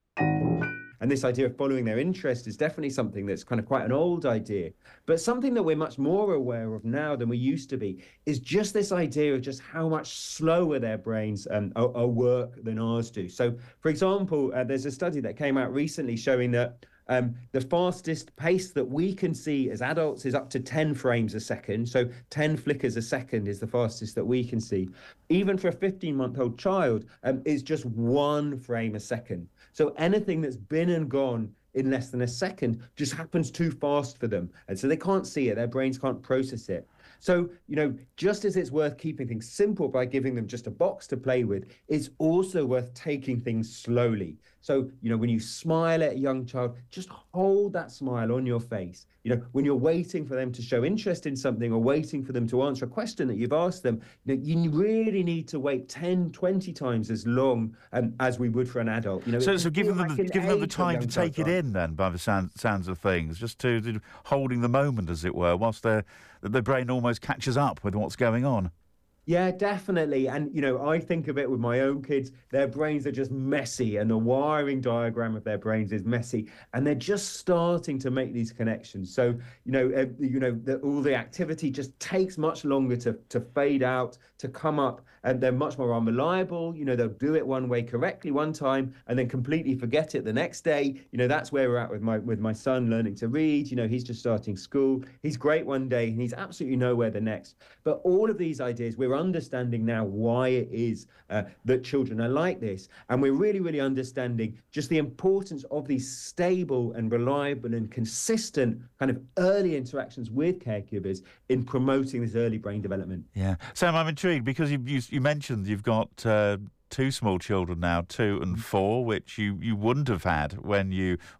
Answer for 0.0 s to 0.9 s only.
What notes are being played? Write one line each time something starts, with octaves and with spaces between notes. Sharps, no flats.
G#1 F#5 A#6 D#7
E1 A#1
F#6 D7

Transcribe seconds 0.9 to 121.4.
And this idea of following their interest is definitely something that's kind of quite an old idea. But something that we're much more aware of now than we used to be is just this idea of just how much slower their brains um, are, are work than ours do. So, for example, uh, there's a study that came out recently showing that um, the fastest pace that we can see as adults is up to 10 frames a second. So 10 flickers a second is the fastest that we can see. Even for a 15 month old child, um, is just one frame a second. So anything that's been and gone in less than a second just happens too fast for them. And so they can't see it, their brains can't process it. So, you know, just as it's worth keeping things simple by giving them just a box to play with, it's also worth taking things slowly. So, you know, when you smile at a young child, just hold that smile on your face. You know, when you're waiting for them to show interest in something or waiting for them to answer a question that you've asked them, you, know, you really need to wait 10, 20 times as long um, as we would for an adult. You know, so, so giving them, like the, giving them the time to take it in then, by the sound, sounds of things, just to, to holding the moment, as it were, whilst their, their brain almost catches up with what's going on. Yeah, definitely. And, you know, I think of it with my own kids. Their brains are just messy, and the wiring diagram of their brains is messy. And they're just starting to make these connections. So, you know, uh, you know, the, all the activity just takes much longer to, to fade out, to come up. And they're much more unreliable. You know, they'll do it one way correctly one time and then completely forget it the next day. You know, that's where we're at with my with my son learning to read. You know, he's just starting school. He's great one day and he's absolutely nowhere the next. But all of these ideas, we're we're understanding now why it is uh, that children are like this. And we're really, really understanding just the importance of these stable and reliable and consistent kind of early interactions with caregivers in promoting this early brain development. Yeah. Sam, I'm intrigued because you, you, you mentioned you've got. Uh, two small children now, two and mm. four, which you, you wouldn't have had when you